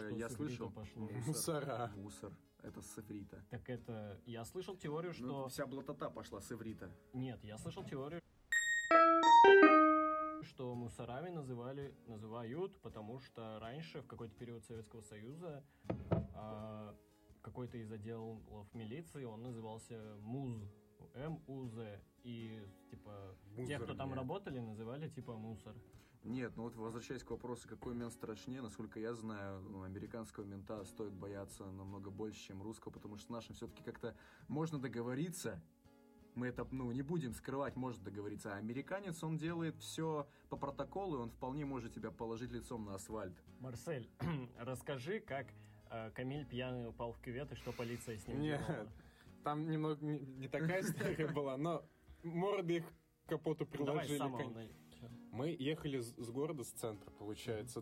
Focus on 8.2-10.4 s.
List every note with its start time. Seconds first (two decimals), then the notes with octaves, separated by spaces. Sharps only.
8.52 A#6
8.91 E4
9.23 A#5
9.44 G4
9.63 D#4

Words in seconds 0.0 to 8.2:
Что я слышал. пошло? Мусора. Мусор. Это с иврита. Так это, я слышал теорию, Ну, что... вся блатота пошла с иврита. Нет, я слышал теорию,